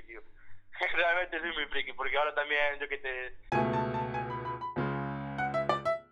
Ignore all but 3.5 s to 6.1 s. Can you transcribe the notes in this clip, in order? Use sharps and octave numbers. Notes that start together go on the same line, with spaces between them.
C#2 B2 A3 G#5
A5
A5
G#5
B5
B5
B5
C#2 C#3 G#3
F#5
E5
D5
E5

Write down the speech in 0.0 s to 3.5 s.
tío. Realmente soy muy friki, porque ahora también yo que te,